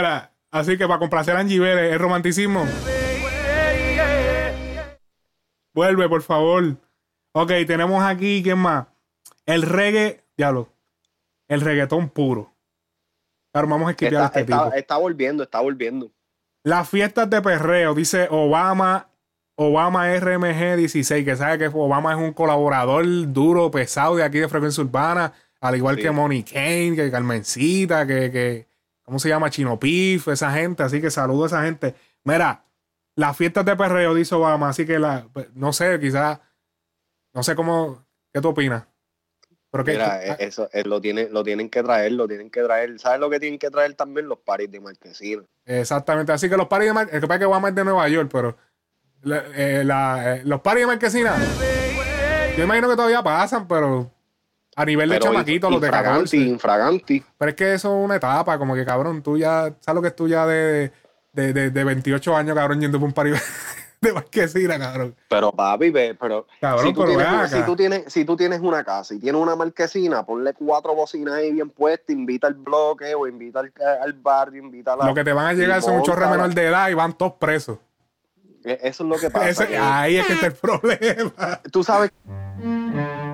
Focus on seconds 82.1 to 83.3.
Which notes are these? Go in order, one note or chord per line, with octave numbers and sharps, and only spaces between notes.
G2
A#3
D3